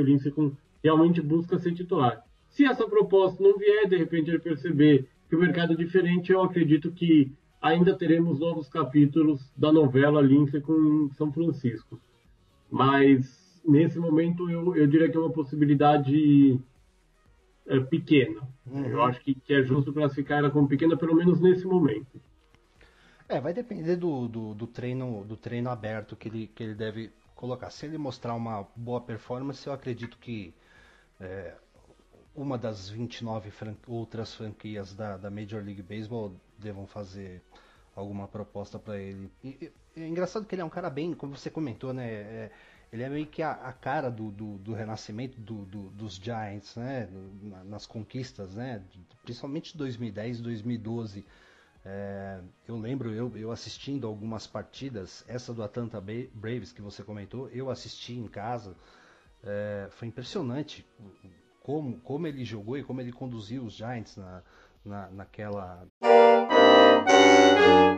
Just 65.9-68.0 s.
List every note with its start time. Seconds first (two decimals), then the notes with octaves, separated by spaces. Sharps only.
66.03 A#3 G4 A#4 B4 D5 F5
66.50 G2 A#3 C4 D4 D#4 B5
67.06 G2 C#4 F#4 F#5
67.56 F#2 D4 G#4